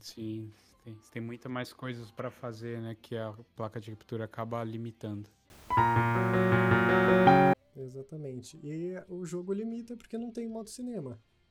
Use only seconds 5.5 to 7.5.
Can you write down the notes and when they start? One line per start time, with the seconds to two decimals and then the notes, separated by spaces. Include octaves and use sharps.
5.70 B5
5.77 A#2 A#5
5.96 A#2
6.15 F#3
6.33 F#3
6.52 A#2
6.71 A#2
6.89 F#3
7.08 F#3
7.26 C#3 G5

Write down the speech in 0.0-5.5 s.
Sim, tem, tem muita mais coisas para fazer, né? Que a placa de captura acaba limitando.